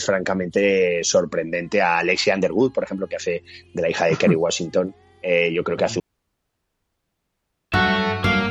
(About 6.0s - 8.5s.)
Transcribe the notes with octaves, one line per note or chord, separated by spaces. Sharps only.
G2 F#3 F#4 A4 E5
G2 F#3 A#3 F5